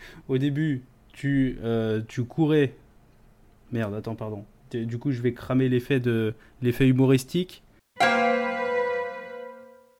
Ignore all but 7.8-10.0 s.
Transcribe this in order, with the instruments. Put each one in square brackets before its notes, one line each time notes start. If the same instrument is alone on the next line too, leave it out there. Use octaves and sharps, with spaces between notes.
[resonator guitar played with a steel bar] A#3 G5 [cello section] B4 [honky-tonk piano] C5 F5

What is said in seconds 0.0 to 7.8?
au début, tu, tu courais. Merde, attends, pardon. Du coup, je vais cramer l'effet de l'effet humoristique